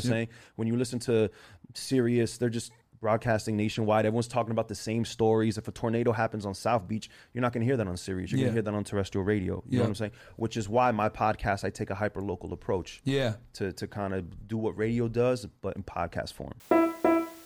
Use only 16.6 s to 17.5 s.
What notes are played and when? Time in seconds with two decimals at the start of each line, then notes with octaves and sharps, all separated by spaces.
16.71 E4
17.04 E4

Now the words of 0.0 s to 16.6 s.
saying? When you listen to Sirius, they're just broadcasting nationwide. Everyone's talking about the same stories. If a tornado happens on South Beach, you're not going to hear that on Sirius. You're Yeah. going to hear that on terrestrial radio. You Yeah. know what I'm saying? Which is why my podcast, I take a hyper local approach Yeah. to to kind of do what radio does, but in podcast form.